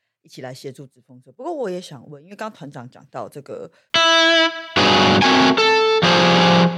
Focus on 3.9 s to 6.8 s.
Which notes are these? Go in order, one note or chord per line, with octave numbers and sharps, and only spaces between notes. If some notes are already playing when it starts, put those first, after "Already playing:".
E4
G2 B2 F#3 G#4
A3 C4 F#4 A#4 G5 G#5
A4
F3 G3 G#4 C5